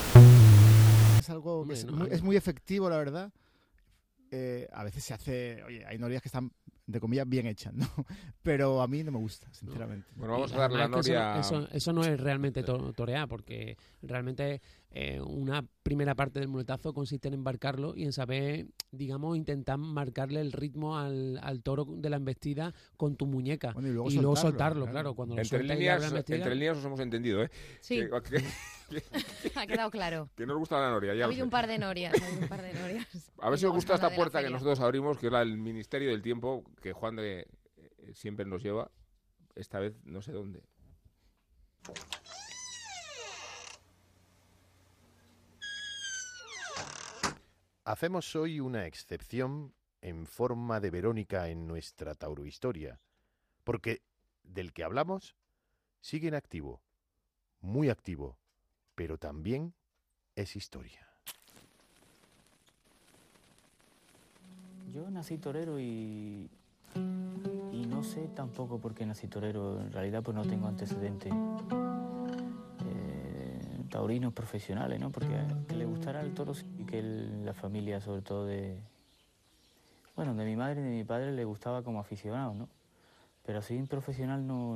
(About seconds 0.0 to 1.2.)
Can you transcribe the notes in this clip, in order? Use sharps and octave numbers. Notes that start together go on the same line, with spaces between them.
B2
A2
G#2
A2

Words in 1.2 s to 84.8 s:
es algo que muy, es muy efectivo, la verdad. Eh, a veces se hace, oye, hay norias que están entre comillas, bien hechas, ¿no? Pero a mí no me gusta, sinceramente. Bueno, vamos a darle la eso noria. Eso, eso no es realmente to- torear, porque realmente eh, una primera parte del muletazo consiste en embarcarlo y en saber, digamos, intentar marcarle el ritmo al, al toro de la embestida con tu muñeca. Bueno, y luego soltarlo, soltarlo, claro. claro. Cuando lo Entre líneas, la embestida- entre líneas nos hemos entendido, ¿eh? Sí. Que, que- ha quedado claro. que nos gusta la noria, ya Ha habido un par de norias. ha habido un par de norias. A ver si os gusta esta puerta que nosotros abrimos, que es la del Ministerio del Tiempo, que Juan de eh, siempre nos lleva. Esta vez no sé dónde. Hacemos hoy una excepción en forma de Verónica en nuestra taurohistoria, porque del que hablamos sigue en activo, muy activo, pero también es historia. Yo nací torero y, y no sé tampoco por qué nací torero. En realidad pues no tengo antecedentes taurinos profesionales, ¿no? Porque que le gustara el toro y que la familia, sobre todo de... Bueno, de mi madre y de mi padre le gustaba como aficionado, ¿no? Pero así profesional no,